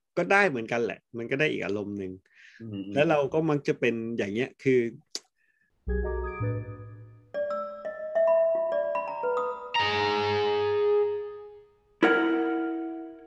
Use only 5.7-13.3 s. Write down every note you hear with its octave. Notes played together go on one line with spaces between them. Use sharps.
B1 F#3 G4 G#4 G#6
F#4 A4 D#5 A#5 D6
D#6 G#6 D7
A2 D4 B4 A6
D5
E6
D#5
E5
B5
F4
D5
B5
A#5
B4
D#6
G#4 A#5
E4 A#4 F#5